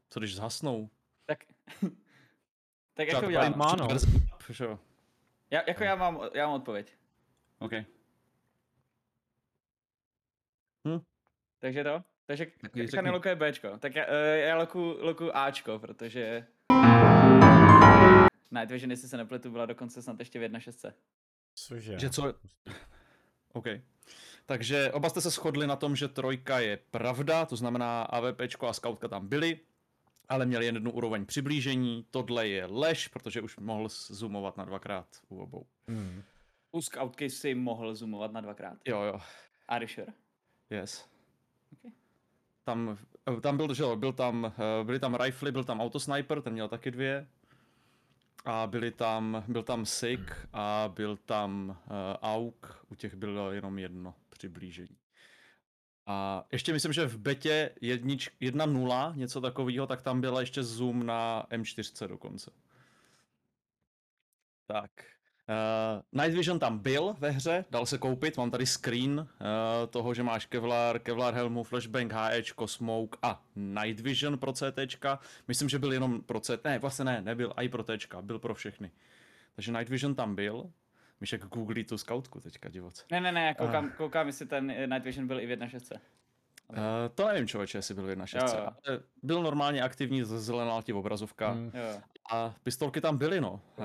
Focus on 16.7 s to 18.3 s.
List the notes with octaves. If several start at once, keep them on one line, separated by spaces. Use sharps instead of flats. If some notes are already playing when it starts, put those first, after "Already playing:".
Already playing: C4 B5
A#2
E1
C3
A1 B5
G#2
C6
B1 B5
F#3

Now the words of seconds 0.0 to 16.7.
Co když zhasnou? Tak, tak jako já... Má, no. Já, jako já mám, já mám odpověď. OK. Hm? Takže to? Takže Kany lokuje Bčko. Tak já, eh, já loku, loku Ačko, protože